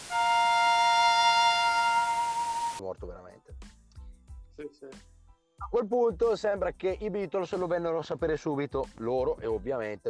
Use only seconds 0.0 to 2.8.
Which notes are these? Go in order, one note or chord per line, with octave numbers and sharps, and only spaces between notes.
F5 A#5